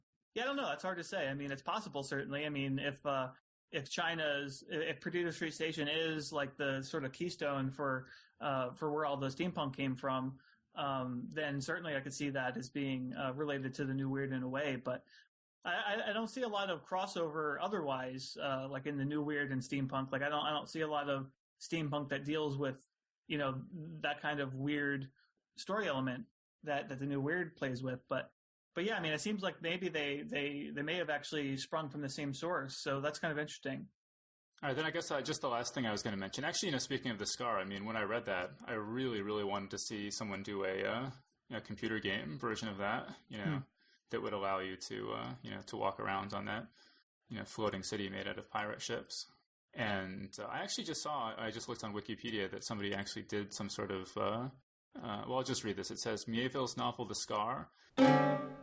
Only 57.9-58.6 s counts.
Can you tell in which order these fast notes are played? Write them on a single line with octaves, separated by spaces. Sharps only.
C4 C#4 D3 G3